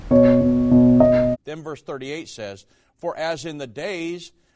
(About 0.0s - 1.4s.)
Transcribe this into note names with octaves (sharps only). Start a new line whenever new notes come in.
B2 C#5
B2
B2
B2 D#5